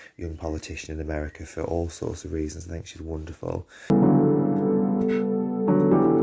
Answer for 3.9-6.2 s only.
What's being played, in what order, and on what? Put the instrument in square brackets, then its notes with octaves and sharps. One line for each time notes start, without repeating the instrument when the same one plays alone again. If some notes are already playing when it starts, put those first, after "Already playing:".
Already playing: [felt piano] C#3 E3 [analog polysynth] G3 B3 A4
[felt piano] D3 F#3
D3 F#3
E3 G3
E3